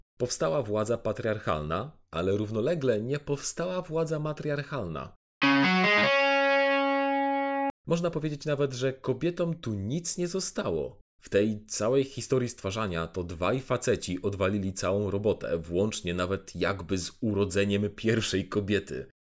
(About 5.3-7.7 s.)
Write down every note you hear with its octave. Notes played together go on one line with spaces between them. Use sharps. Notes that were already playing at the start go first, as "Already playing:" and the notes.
C#3
F#3
G#3
D#4
C#4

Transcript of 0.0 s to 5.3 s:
Powstała władza patriarchalna, ale równolegle nie powstała władza matriarchalna.